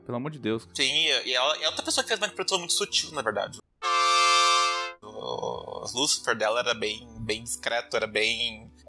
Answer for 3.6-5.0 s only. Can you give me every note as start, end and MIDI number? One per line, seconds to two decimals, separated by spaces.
3.84 4.90 65
3.84 4.90 69
3.84 4.90 72
3.84 4.77 86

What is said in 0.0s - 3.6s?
Pelo amor de Deus. Sim, e ela é outra pessoa que fez uma interpretação muito sutil, na verdade.